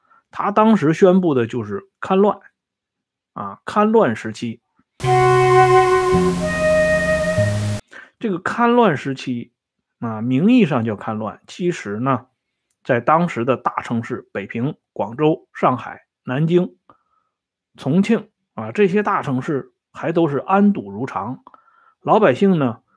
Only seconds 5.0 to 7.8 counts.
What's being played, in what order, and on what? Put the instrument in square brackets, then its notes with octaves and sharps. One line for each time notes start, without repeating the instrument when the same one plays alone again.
[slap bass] C3 [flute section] F#4 C6
[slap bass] D2 F3 C4
[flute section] D#5
[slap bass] G#2